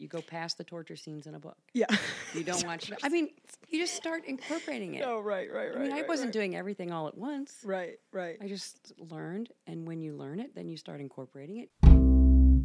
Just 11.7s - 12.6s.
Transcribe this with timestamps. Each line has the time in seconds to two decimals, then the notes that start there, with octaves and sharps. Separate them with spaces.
11.83 C2 C3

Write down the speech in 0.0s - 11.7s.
You go past the torture scenes in a book. Yeah. You don't watch. I mean, you just start incorporating it. oh, right, right, right. I mean, I wasn't right. doing everything all at once. Right, right. I just learned, and when you learn it, then you start incorporating it.